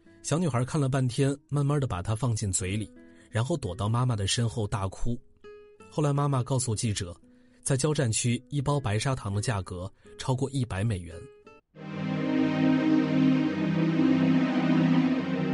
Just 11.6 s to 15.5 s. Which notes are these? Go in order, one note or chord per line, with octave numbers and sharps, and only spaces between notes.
G2 D#3 C4
D#4
D#4
G2 E3 D#4
C4
B3
F#2 D#3 C4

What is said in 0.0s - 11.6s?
小女孩看了半天，慢慢的把它放进嘴里，然后躲到妈妈的身后大哭。后来，妈妈告诉记者，在交战区，一包白砂糖的价格超过一百美元。